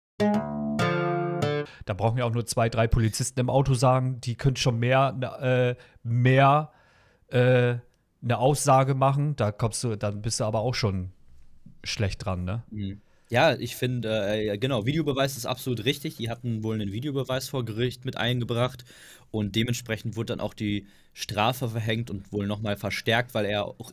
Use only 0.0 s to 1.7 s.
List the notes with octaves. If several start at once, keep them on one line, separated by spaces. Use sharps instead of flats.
G#3
D2
D3 F3
D3